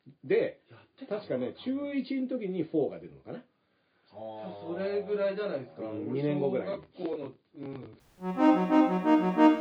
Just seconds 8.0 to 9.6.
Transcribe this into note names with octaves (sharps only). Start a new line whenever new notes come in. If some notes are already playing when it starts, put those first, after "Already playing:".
F#3
C4 D#4
F#3
C4 D#4
F#3
A#3 D#4
F#3
A#3 D#4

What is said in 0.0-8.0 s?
で、確かね、中1の時に4が出るのかな。それぐらいじゃないですか。うん二年後ぐらい小学校の、うん。